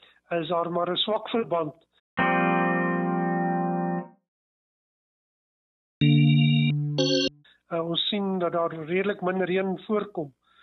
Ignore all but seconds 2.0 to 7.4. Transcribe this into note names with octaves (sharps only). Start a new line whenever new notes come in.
F3 G3 A#3 C4
D3 A#3
C#4 F#4 C5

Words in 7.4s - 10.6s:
uh, ons sien dat daar redelik min reën voorkom.